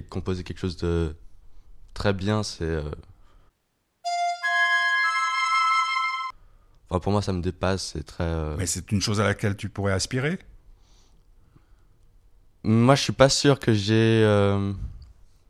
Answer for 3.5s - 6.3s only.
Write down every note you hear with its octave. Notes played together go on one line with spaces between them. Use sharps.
F5
C6 G#6
E6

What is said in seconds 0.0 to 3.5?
Et composer quelque chose de très bien, c'est. euh,